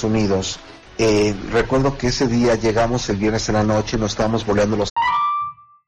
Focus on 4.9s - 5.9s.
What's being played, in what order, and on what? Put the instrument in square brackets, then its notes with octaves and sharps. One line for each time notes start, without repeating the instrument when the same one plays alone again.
[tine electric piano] A#5
B5
D6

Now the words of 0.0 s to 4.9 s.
Unidos, eh, recuerdo que ese día llegamos el viernes en la noche, nos estábamos boleando los